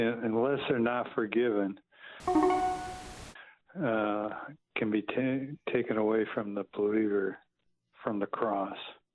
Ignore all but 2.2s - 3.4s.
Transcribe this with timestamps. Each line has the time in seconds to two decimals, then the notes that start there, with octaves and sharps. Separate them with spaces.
2.27 F#4
2.35 D#4
2.43 F#4
2.50 F#5